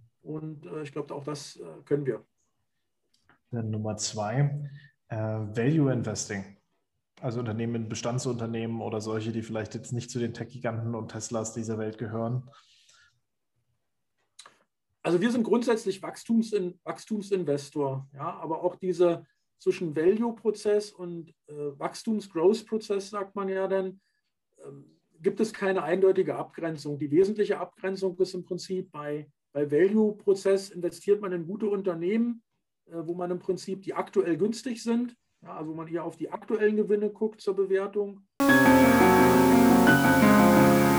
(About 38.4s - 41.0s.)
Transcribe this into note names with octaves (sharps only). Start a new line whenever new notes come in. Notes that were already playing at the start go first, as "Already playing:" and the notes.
Already playing: C#4
C3 G#6
F2
A#3
F#3
C3
F2
A#3
F#3
C#3 F#6
F2
G#3
F3
C#3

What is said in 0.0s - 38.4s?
Und äh, ich glaube, auch das äh, können wir. Dann Nummer zwei, äh, Value Investing. Also Unternehmen, Bestandsunternehmen oder solche, die vielleicht jetzt nicht zu den Tech-Giganten und Teslas dieser Welt gehören? Also wir sind grundsätzlich Wachstumsin Wachstumsinvestor, ja, aber auch dieser zwischen Value-Prozess und äh, Wachstums-Growth-Prozess, sagt man ja dann, ähm, gibt es keine eindeutige Abgrenzung. Die wesentliche Abgrenzung ist im Prinzip bei, bei Value-Prozess investiert man in gute Unternehmen, äh, wo man im Prinzip die aktuell günstig sind ja, also man hier auf die aktuellen Gewinne guckt zur Bewertung.